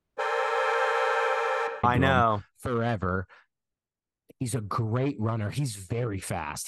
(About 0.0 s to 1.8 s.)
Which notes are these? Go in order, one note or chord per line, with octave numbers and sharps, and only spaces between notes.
A4 A#4 C5 D5 G5 G#5